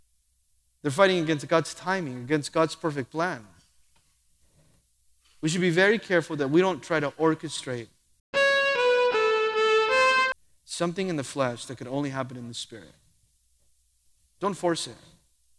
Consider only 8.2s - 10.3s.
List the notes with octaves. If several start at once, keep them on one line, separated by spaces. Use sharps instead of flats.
C#5
B4
A4
A4
C5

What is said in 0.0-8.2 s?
They're fighting against God's timing, against God's perfect plan. We should be very careful that we don't try to orchestrate